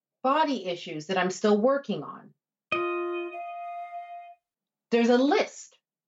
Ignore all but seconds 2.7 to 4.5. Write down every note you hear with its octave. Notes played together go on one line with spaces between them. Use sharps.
F4 D#5
F5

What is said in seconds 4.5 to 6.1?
There's a list.